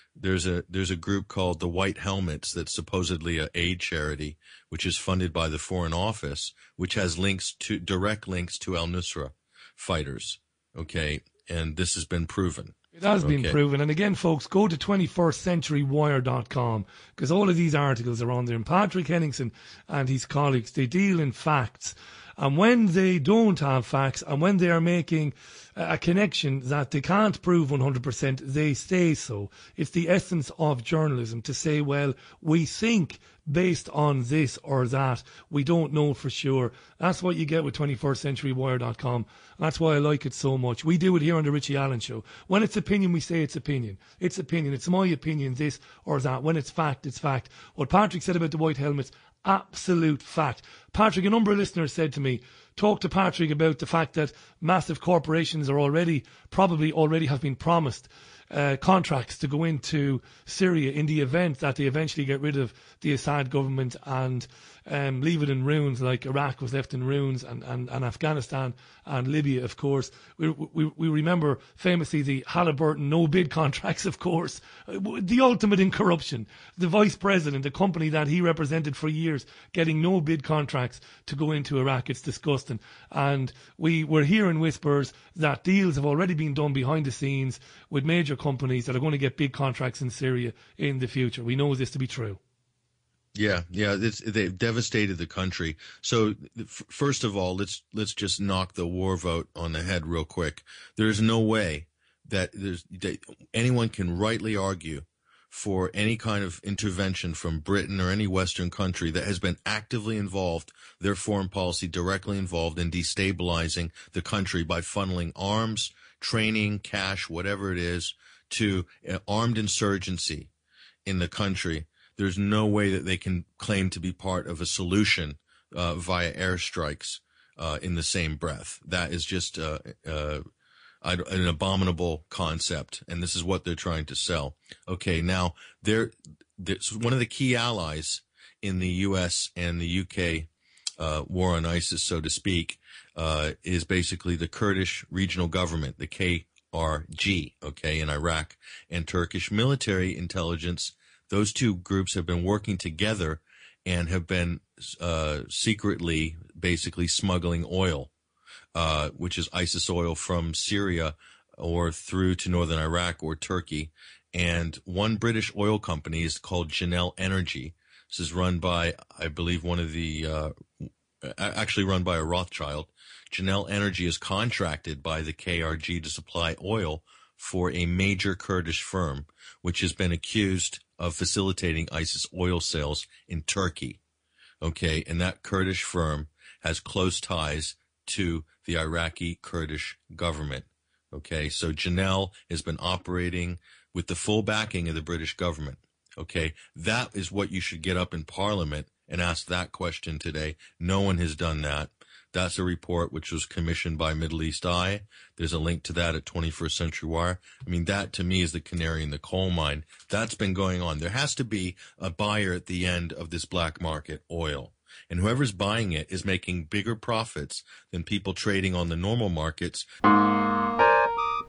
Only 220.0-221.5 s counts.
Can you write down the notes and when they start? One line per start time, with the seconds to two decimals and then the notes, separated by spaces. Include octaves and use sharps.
220.04 G#2 A#3
220.79 A#4 C5 D5 G#5
221.18 D6 D#6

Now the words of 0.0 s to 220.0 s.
There's a there's a group called the White Helmets that's supposedly a aid charity, which is funded by the Foreign Office, which has links to direct links to Al Nusra fighters. Okay, and this has been proven. It has been Okay. proven. And again, folks, go to 21stcenturywire.com because all of these articles are on there. And Patrick Henningsen and his colleagues, they deal in facts. And when they don't have facts and when they are making a connection that they can't prove 100%, they say so. It's the essence of journalism to say, well, we think based on this or that. We don't know for sure. That's what you get with 21stcenturywire.com. That's why I like it so much. We do it here on the Richie Allen Show. When it's opinion, we say it's opinion. It's opinion. It's my opinion, this or that. When it's fact, it's fact. What Patrick said about the white helmets, absolute fact. Patrick, a number of listeners said to me, talk to Patrick about the fact that massive corporations are already, probably already have been promised uh, contracts to go into Syria in the event that they eventually get rid of the Assad government and um, leave it in ruins, like Iraq was left in ruins, and, and, and Afghanistan and Libya, of course. We, we, we remember famously the Halliburton no bid contracts, of course, Uh, the ultimate in corruption. The vice president, the company that he represented for years, getting no bid contracts to go into Iraq. It's disgusting. And we were hearing whispers that deals have already been done behind the scenes with major companies that are going to get big contracts in Syria in the future. We know this to be true. Yeah, yeah, they've devastated the country. So first of all, let's let's just knock the war vote on the head real quick. There's no way that there's that anyone can rightly argue for any kind of intervention from Britain or any Western country that has been actively involved, their foreign policy directly involved in destabilizing the country by funneling arms, training, cash, whatever it is, to uh, armed insurgency in the country. There's no way that they can claim to be part of a solution uh, via airstrikes uh, in the same breath. That is just uh, uh, an abominable concept, and this is what they're trying to sell. Okay, now they're, there's one of the key allies in the U.S. and the U.K. Uh, war on ISIS, so to speak, uh, is basically the Kurdish regional government, the KRG, okay, in Iraq, and Turkish military intelligence. Those two groups have been working together and have been uh, secretly, basically smuggling oil uh, which is ISIS oil from Syria or through to northern Iraq or Turkey. And one British oil company is called Genel Energy. This is run by, I believe, one of the, uh, actually run by a Rothschild. Genel Energy is contracted by the KRG to supply oil for a major Kurdish firm, which has been accused of facilitating ISIS oil sales in Turkey. Okay. And that Kurdish firm has close ties to the Iraqi Kurdish government. Okay. So Genel has been operating with the full backing of the British government. Okay. That is what you should get up in parliament and ask that question today. No one has done that. That's a report which was commissioned by Middle East Eye. There's a link to that at 21st Century Wire. I mean, that to me is the canary in the coal mine. That's been going on. There has to be a buyer at the end of this black market oil. And whoever's buying it is making bigger profits than people trading on the normal markets